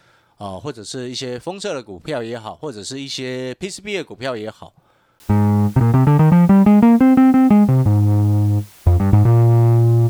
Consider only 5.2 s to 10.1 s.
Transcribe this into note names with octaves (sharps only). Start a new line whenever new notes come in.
G#2
C3
A#2
C3
D3
D#3
F3
G3
G#3
A#3
C4
C4
C4
G#3
C3
G#2
F2
G2
G#2
A#2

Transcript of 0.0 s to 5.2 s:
啊，或者是一些封测的股票也好，或者是一些 PCB 的股票也好，